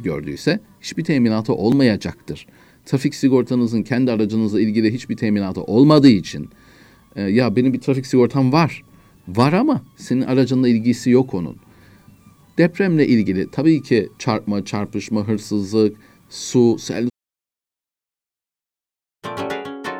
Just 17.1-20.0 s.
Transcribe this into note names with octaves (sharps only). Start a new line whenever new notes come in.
A#2 F3 A3 C4 D5
F#3 G3 A3 C#4
F#4 G#4 B4 C#5 D5 F5
C#4
F#3 D#4 F4 F#4 A4 A#4